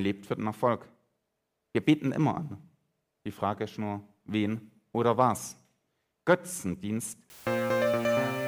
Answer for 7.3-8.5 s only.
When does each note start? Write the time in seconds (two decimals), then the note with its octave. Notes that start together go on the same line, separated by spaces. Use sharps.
7.46 A#2 C5
7.70 A#2 C5
7.82 D5
7.93 A#2
8.05 D5
8.17 C3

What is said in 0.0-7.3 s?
lebt für den Erfolg. Wir beten immer an. Die Frage ist nur, wen oder was. Götzendienst